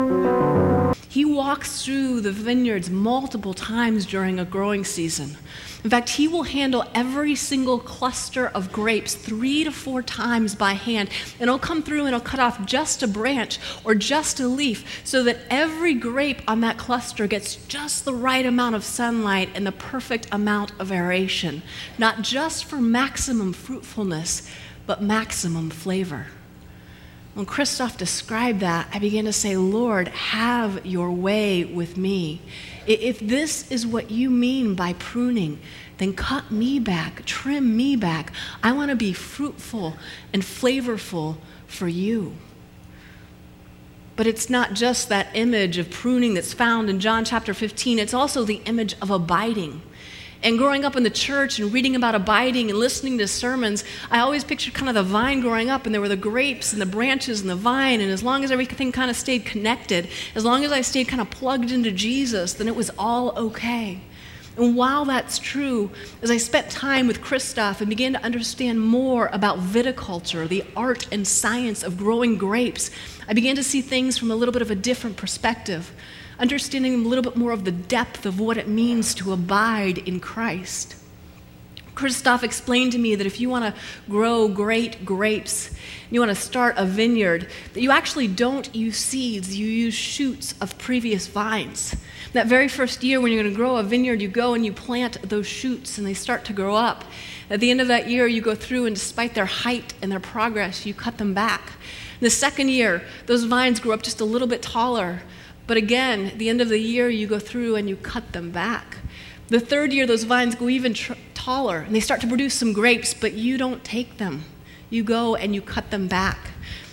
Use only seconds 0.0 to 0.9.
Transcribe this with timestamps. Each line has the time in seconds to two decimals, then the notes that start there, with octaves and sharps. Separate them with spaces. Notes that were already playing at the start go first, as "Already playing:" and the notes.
Already playing: C4
0.10 F#3
0.25 B3
0.40 D3
0.55 F#2
0.70 B3